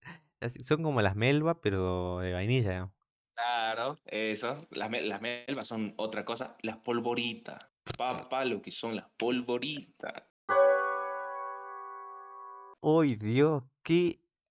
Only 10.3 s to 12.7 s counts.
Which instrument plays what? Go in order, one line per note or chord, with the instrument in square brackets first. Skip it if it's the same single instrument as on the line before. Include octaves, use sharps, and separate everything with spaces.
[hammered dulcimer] G4 B4 C#5 F#5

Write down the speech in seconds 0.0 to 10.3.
Son como las melva, pero de vainilla, digamos. Claro, eso. Las, las melvas son otra cosa. Las polvoritas. Papá, lo que son las polvoritas.